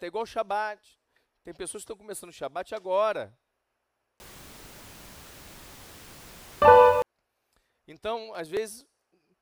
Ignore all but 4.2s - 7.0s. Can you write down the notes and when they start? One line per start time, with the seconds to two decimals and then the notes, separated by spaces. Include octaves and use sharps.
6.62 D5
6.65 A5
6.68 B4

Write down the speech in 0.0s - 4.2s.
É igual o Shabat. Tem pessoas que estão começando o Shabat agora.